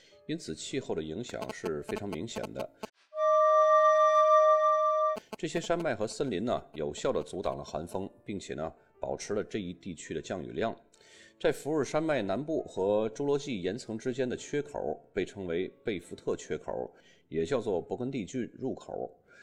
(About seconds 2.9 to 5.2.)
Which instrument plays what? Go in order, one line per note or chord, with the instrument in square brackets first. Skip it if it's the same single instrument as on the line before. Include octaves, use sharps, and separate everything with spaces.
[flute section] D#5 D6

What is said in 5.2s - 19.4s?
这些山脉和森林呢，有效地阻挡了寒风，并且呢，保持了这一地区的降雨量。在福日山脉南部和侏罗纪岩层之间的缺口被称为贝福特缺口，也叫做勃艮第郡入口。